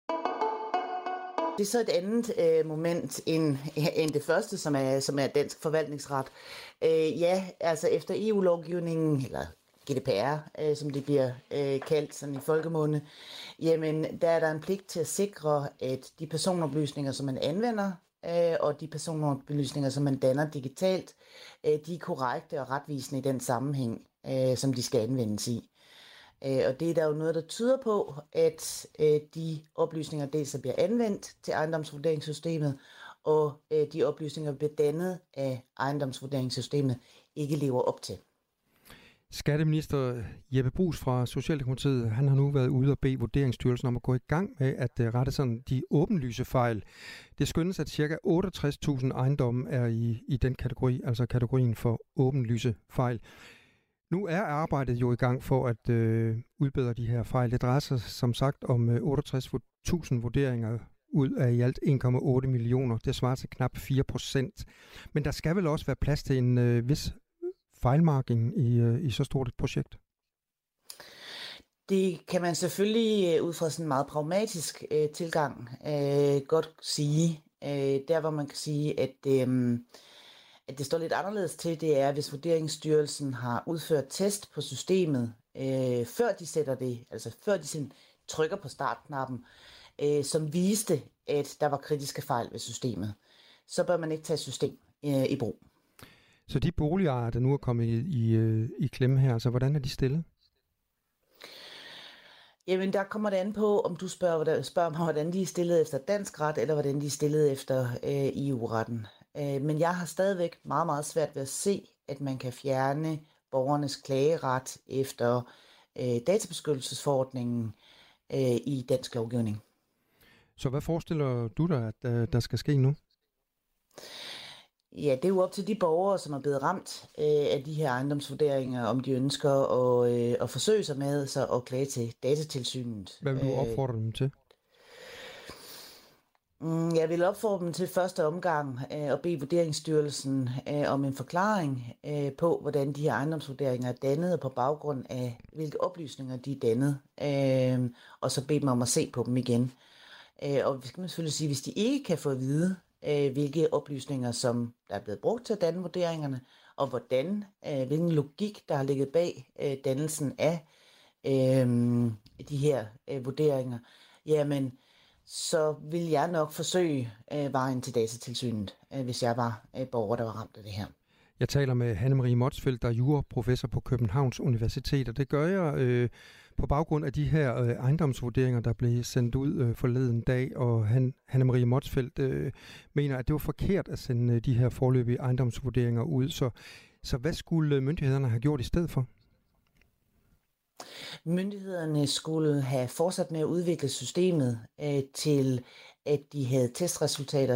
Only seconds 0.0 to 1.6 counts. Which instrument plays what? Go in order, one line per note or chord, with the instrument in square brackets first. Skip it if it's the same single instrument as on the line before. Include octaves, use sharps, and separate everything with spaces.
[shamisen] E4
F#4
A4
F#4
F#4
E4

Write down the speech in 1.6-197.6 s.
det er så et andet øh, moment end, end det første, som er, som er dansk forvaltningsret. Øh, ja, altså efter EU-lovgivningen, eller GDPR, øh, som det bliver øh, kaldt sådan i folkemunde, jamen der er der en pligt til at sikre, at de personoplysninger, som man anvender, øh, og de personoplysninger, som man danner digitalt, øh, de er korrekte og retvisende i den sammenhæng, øh, som de skal anvendes i. Øh, og det er der jo noget, der tyder på, at øh, de oplysninger dels bliver anvendt til ejendomsvurderingssystemet, og øh, de oplysninger, der bliver dannet af ejendomsvurderingssystemet, ikke lever op til. Skatteminister Jeppe Brugs fra Socialdemokratiet, han har nu været ude og bede Vurderingsstyrelsen om at gå i gang med at rette sådan de åbenlyse fejl. Det skyndes, at ca. 68.000 ejendomme er i, i den kategori, altså kategorien for åbenlyse fejl. Nu er arbejdet jo i gang for at øh, udbedre de her fejl. Det drejer sig som sagt om øh, 68.000 vurderinger ud af i alt 1,8 millioner. Det svarer til knap 4 procent. Men der skal vel også være plads til en øh, vis fejlmarking i, øh, i så stort et projekt? Det kan man selvfølgelig øh, ud fra sådan en meget pragmatisk øh, tilgang øh, godt sige. Øh, der hvor man kan sige, at, øh, at det står lidt anderledes til, det er, hvis Vurderingsstyrelsen har udført test på systemet, øh, før de sætter det, altså før de sådan trykker på startknappen, øh, som viste, at der var kritiske fejl ved systemet, så bør man ikke tage system øh, i brug. Så de boligejere, der nu er kommet i, i, øh, i klemme her, så hvordan er de stillet? Jamen, der kommer det an på, om du spørger, spørger mig, hvordan de er stillet efter dansk ret, eller hvordan de er stillet efter øh, EU-retten. Øh, men jeg har stadigvæk meget, meget svært ved at se, at man kan fjerne borgernes klageret efter øh, databeskyttelsesforordningen øh, i dansk lovgivning. Så hvad forestiller du dig, at øh, der skal ske nu? Ja, det er jo op til de borgere, som er blevet ramt øh, af de her ejendomsvurderinger, om de ønsker at, øh, at forsøge sig med så at klage til datatilsynet. Hvad vil du øh, opfordre dem til? Mm, jeg vil opfordre dem til første omgang øh, at bede Vurderingsstyrelsen øh, om en forklaring øh, på, hvordan de her ejendomsvurderinger er dannet, og på baggrund af, hvilke oplysninger de er dannet, øh, og så bede dem om at se på dem igen. Øh, og vi skal selvfølgelig sige, hvis de ikke kan få at vide, øh, hvilke oplysninger, som der er blevet brugt til at danne vurderingerne, og hvordan, øh, hvilken logik, der har ligget bag øh, dannelsen af øh, de her øh, vurderinger, jamen, så vil jeg nok forsøge øh, vejen til datatilsynet, øh, hvis jeg var øh, borger, der var ramt af det her. Jeg taler med Hanne-Marie Motsfeldt, der er juraprofessor på Københavns Universitet, og det gør jeg øh, på baggrund af de her øh, ejendomsvurderinger, der blev sendt ud øh, forleden dag, og han, Hanne-Marie Motsfeldt øh, mener, at det var forkert at sende øh, de her forløbige ejendomsvurderinger ud. Så, så hvad skulle øh, myndighederne have gjort i stedet for? Myndighederne skulle have fortsat med at udvikle systemet øh, til, at de havde testresultater,